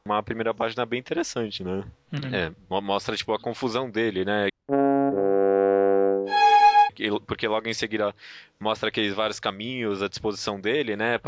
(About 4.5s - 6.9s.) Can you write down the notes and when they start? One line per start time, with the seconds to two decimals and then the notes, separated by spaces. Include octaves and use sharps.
4.70 C#3
5.12 G2
6.28 A4 G#5